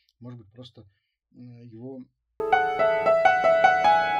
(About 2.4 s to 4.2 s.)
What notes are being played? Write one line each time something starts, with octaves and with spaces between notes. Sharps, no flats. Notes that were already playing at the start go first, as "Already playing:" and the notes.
Already playing: E4 G#4 A4
F#5
E5
E5
F#5
E5
F#5
G#5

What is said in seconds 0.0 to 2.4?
может быть, просто э, его,